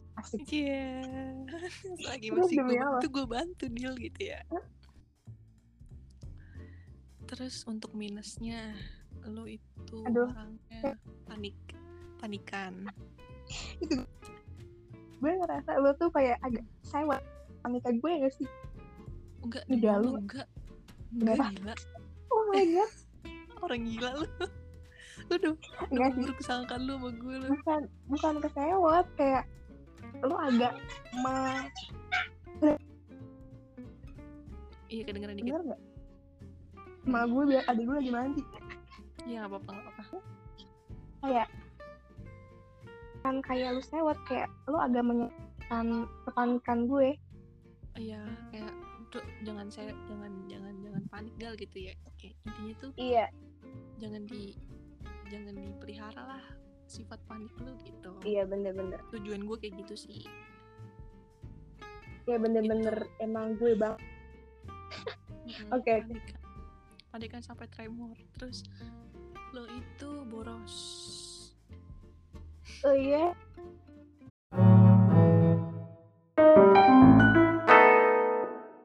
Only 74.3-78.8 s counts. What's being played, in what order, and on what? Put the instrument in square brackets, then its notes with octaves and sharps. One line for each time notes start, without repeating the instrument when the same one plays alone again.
[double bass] A2 F#3
G#2 E3
[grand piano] D#4
G3
G5
C4
A1
F#6
E4
[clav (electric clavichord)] A3 B3 D#4 A4